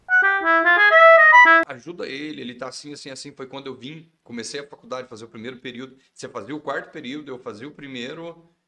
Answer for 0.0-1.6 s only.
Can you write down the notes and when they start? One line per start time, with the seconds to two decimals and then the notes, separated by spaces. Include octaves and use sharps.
0.10 F#5
0.23 G4
0.43 E4
0.65 F4
0.78 G#4
0.91 E5
1.18 D#5
1.33 B5
1.45 E4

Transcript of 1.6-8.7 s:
Ajuda ele, ele tá assim, assim, assim. Foi quando eu vim, comecei a faculdade, fazer o primeiro período. Você fazia o quarto período, eu fazia o primeiro,